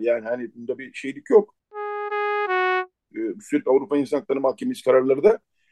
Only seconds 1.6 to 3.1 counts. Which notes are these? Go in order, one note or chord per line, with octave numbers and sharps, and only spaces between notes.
G#4
G#4
F#4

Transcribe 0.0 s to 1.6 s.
Yani hani bunda bir şeylik yok.